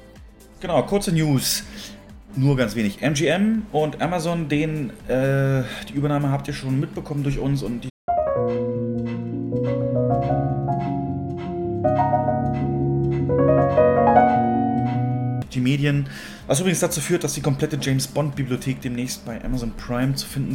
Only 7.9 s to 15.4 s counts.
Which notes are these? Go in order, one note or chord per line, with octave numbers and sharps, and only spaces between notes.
F5
D#5
C#5
A#2 B4
B3
A#2
A#3
F3
C#4
B2 B4
C#4 C#5
C#5
B2 B4 D#5
C#2 C#5 F5
C#3 D#5 F#5
C#2
F#3 F5 G#5
C#4
F#2
F3
F3
G#2
C#3 D#5 F#5
F#5 A#5
A#3
D#5 F#5
A#3 D#5 F#5
C#2
C#2
C#2
F3
F#2
B4
C#3 C#5
D#5
F#2 C#5 F5
A#3 B4 D#5
A#3 C#5 F5
G#5
C#4 D#5 F#5
A#2
C#4
B2
B2
B2